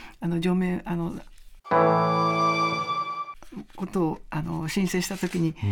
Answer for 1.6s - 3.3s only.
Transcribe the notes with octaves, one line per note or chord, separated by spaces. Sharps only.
A2 E3 D6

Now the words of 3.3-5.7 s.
ことをあの申請した時に、